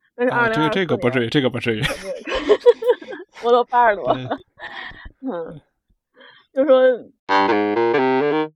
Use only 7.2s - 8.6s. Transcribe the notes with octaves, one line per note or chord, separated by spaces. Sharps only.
G2
A#2
G#2
A#2
D3
C3
D3
D#3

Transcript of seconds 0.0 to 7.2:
但是二零这这个不至于，这个不至于。活到八十多，嗯，就说。